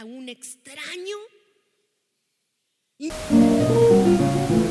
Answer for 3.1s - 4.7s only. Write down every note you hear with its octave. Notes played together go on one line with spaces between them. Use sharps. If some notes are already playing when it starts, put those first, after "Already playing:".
Already playing: D#5
F#3 A#3 D4
F5
E5
B2 D#5
A4
A#4
G3 C4 F#4
F4
C#3 F4
F#4
E3 A3 F4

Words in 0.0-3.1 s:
un extraño? Y